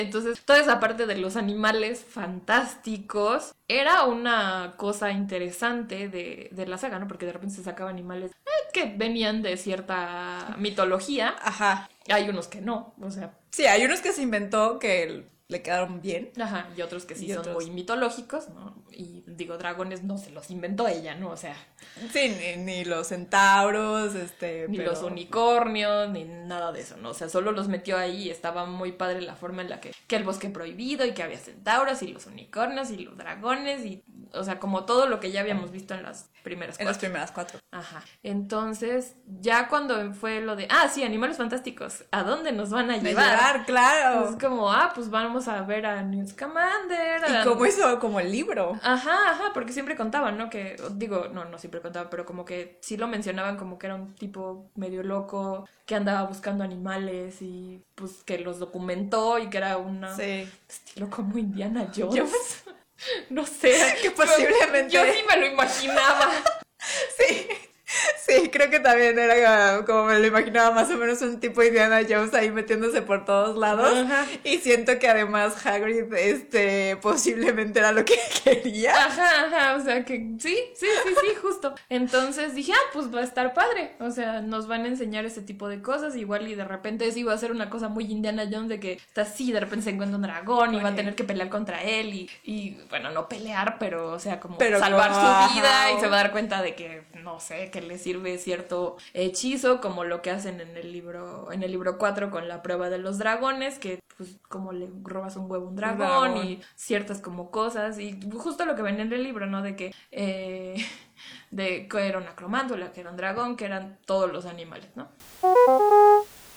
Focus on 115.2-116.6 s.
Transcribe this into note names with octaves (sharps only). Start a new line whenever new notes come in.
F#4
B4
C4
G#4
G#4